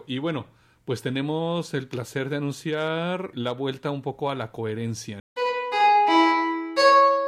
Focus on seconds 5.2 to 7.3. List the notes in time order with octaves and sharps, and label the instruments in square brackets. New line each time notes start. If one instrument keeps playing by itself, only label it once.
[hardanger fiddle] B4
G#4
E4
C#5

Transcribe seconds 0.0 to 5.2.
y bueno, pues tenemos el placer de anunciar la vuelta un poco a la coherencia,